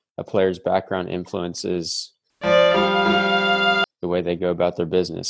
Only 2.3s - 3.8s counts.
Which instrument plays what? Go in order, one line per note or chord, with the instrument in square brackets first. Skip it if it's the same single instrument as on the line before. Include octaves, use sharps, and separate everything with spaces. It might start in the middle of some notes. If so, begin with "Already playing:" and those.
[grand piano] F3 [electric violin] D5
[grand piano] G3 [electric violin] F5
[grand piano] G3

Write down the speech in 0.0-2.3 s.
a player's background influences